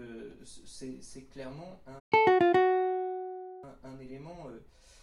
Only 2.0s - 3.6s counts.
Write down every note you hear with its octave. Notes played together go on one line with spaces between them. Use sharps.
A4
F#4
F4
F#4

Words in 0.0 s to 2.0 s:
c'est clairement